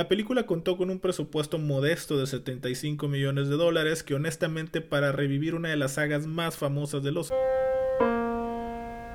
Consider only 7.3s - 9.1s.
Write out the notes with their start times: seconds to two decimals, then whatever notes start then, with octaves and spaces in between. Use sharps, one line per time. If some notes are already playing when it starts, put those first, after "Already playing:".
Already playing: C4
8.00 A#3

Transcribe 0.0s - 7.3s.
La película contó con un presupuesto modesto de 75 millones de dólares que honestamente para revivir una de las sagas más famosas de los